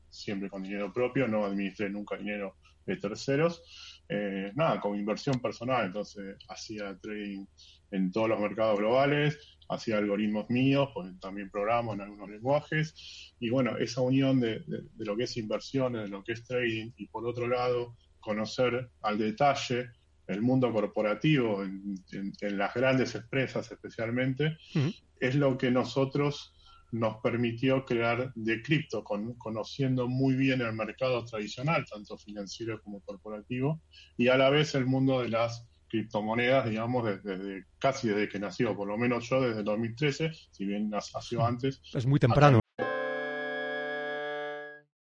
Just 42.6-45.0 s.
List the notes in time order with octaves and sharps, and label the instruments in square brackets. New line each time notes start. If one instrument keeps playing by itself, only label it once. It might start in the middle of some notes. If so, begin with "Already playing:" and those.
[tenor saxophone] D3 [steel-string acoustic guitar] C4 C5 [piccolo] G#6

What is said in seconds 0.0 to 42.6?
siempre con dinero propio, no administré nunca dinero de terceros. Eh, nada, con inversión personal, entonces hacía trading en todos los mercados globales, hacía algoritmos míos, pues también programo en algunos lenguajes, y bueno, esa unión de, de- de lo que es inversiones, de lo que es trading, y por otro lado, conocer al detalle el mundo corporativo en, en- en las grandes empresas especialmente, es lo que nosotros nos permitió crear de cripto, con- conociendo muy bien el mercado tradicional, tanto financiero como corporativo, y a la vez el mundo de las criptomonedas, digamos, desde, desde- casi desde que nació, por lo menos yo desde 2013, si bien nació antes, Es muy temprano,